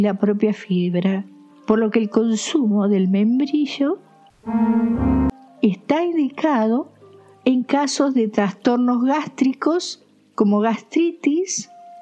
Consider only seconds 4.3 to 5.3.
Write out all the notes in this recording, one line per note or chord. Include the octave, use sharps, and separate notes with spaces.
A3 A#3
D2 G2 A#3 C4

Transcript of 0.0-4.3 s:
la propia fibra, por lo que el consumo del membrillo